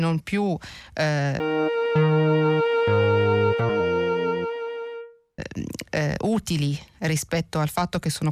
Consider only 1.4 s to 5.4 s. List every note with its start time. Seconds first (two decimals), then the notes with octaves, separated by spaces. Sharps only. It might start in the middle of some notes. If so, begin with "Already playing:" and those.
Already playing: D#3 A#4
1.95 D#3
2.87 G#2
3.59 A#2
3.69 G#2
3.80 F2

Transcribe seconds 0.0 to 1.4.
non più